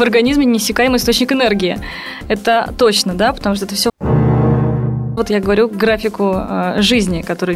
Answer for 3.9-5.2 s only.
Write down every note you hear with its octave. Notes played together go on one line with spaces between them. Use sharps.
D2 B2 D#3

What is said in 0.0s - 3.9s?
организме неиссякаемый источник энергии. Это точно, да, потому что это все,